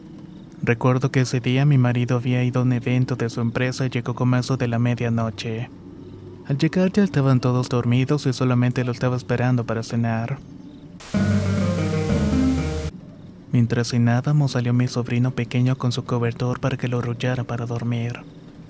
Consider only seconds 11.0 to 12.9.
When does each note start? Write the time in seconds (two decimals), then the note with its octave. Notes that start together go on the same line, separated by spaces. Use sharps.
11.14 G#1 G2 D3 G#3
11.31 G3
11.45 G3
11.57 G3
11.61 F3
11.78 D#3
11.93 D#3
12.09 F1 D#2 D3 G#3
12.32 C4
12.57 D#3